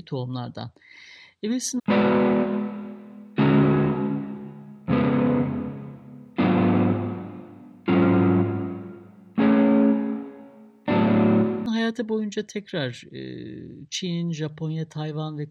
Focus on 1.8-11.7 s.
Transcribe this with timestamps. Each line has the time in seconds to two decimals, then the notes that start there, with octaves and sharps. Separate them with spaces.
1.88 G#3 B3 F#4 B4 D5
3.38 D3 G#3 C#4 F#4
4.88 F2 C#3 G#3 B3
6.38 G#2 F#3 B3 D4 F4
7.88 G#2 F#3 C#4 F4
9.38 A3 C#4 G#4 C#5
10.88 A2 F#3 B3 D4